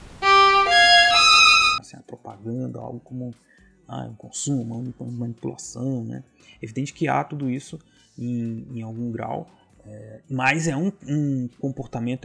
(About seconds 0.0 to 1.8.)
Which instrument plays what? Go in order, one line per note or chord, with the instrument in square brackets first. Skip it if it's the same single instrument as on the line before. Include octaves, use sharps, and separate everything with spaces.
[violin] G4
F5 G#6
D#6 E6